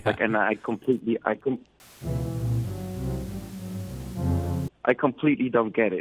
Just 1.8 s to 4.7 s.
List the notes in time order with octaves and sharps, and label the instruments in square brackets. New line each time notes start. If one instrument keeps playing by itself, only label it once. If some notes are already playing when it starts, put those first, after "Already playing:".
[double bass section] C#2 B2 E3
C2 A#2
G2 F#3
G1
C2 C3
A1 G2 G3
G#1 G2 F#3
C2 A#2
F#1 F2 C#3 F3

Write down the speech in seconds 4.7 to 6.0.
I completely don't get it.